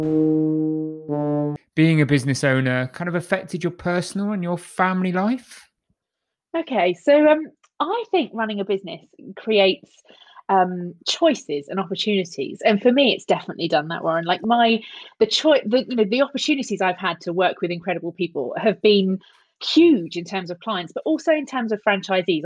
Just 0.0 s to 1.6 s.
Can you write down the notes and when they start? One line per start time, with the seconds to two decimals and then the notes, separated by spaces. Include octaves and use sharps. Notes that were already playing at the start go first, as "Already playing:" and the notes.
Already playing: D#3
1.09 D3